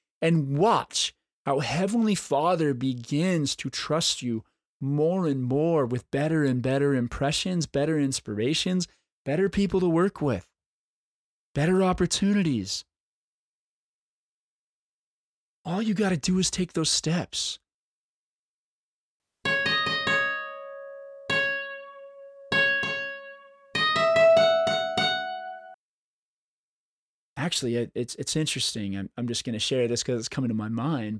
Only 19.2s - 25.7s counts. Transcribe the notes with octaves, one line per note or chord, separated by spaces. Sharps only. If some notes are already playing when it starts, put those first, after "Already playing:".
C#5
D#5
D#5
C#5
C#5
C#5
C#5
D#5
E5
E5
F#5
F#5
F#5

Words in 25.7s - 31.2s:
Actually, it's it's interesting. I'm I'm just going to share this because it's coming to my mind.